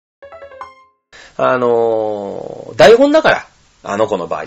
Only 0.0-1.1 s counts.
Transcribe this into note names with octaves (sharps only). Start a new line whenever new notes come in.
C#5
E5
C#5
C5
C6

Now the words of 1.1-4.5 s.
あのー、台本だから。あの子の場合。